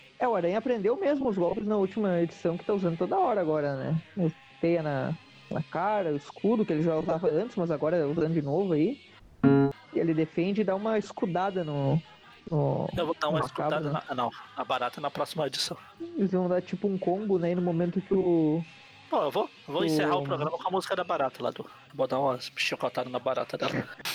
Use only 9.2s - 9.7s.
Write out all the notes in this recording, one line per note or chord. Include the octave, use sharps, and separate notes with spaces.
C#3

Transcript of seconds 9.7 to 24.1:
E ele defende e dá uma escudada no. no Eu vou dar uma macabro, né? na, não, na barata na próxima edição. Eles vão dar tipo um combo, né? No momento que o. Pô, eu vou, vou O- encerrar o programa com a música da barata lá do. Vou dar umas chicotadas na barata dela.